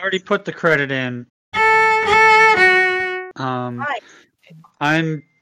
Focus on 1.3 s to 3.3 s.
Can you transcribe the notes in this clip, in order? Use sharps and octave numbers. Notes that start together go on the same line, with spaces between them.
A4
A4
F#4